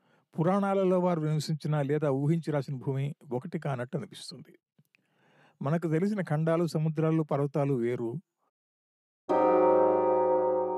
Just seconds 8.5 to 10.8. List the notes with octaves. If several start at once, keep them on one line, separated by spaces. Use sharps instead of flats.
G#2 F#3 D#4 G4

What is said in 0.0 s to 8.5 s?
పురాణాలలో వారు నివసించిన లేదా ఊహించి రాసిన భూమి ఒకటి కానట్టు అనిపిస్తుంది. మనకు తెలిసిన ఖండాలు సముద్రాలు పర్వతాలు వేరు